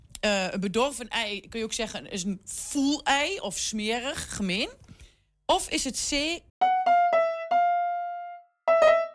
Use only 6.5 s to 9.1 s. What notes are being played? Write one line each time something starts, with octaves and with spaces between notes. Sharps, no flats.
F#5
F5
E5
F5
E5
D#5
E5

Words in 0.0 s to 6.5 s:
Een bedorven ei kun je ook zeggen is een voel-ei of smerig, gemeen. Of is het C.